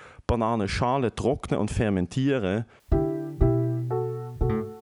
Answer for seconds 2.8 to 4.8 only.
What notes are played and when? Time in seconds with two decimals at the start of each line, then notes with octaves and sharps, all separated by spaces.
2.91 D3 E4 G4
3.41 B2 E4 G4
3.90 F#4 A4
4.41 B2 F#4 A4
4.49 A2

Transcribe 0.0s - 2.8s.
Bananenschale trocknen und fermentieren.